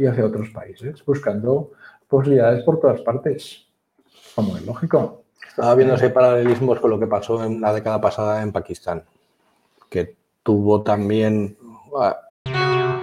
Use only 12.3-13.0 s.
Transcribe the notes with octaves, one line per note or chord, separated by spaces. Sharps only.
C3
C#3 F#4
C3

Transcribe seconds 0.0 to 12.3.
y hacia otros países, buscando posibilidades por todas partes, como es lógico. Estaba viendo ese paralelismos con lo que pasó en la década pasada en Pakistán, que tuvo también, ah,